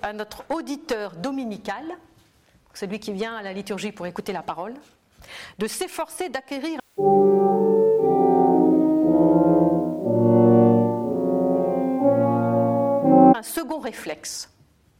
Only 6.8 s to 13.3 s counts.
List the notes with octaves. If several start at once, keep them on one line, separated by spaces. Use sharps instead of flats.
G2 D3 F#3 G4
A4
F2 D3 F#3 G4
D#4
E2 C#3 F3
A#2 F#3 D4
F2 C#3 F#3
C4
A#2 F3 C#4
C#4
F#2 D#3 F#3 C4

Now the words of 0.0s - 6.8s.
à notre auditeur dominical, celui qui vient à la liturgie pour écouter la parole, de s'efforcer d'acquérir